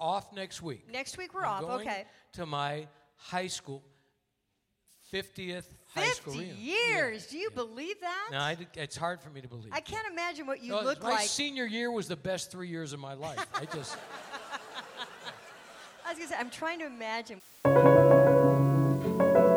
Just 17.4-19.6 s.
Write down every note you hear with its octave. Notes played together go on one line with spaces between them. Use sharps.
C#2 C#5
B4
C#3 E3 C#5
C#2 B4 E5
C#3 E3 C#5
C#2 B4
C#3 E3
C#2
C#3 E3
F#2
F#3 A3
F#2 C#5
F#3 A3 B4 E5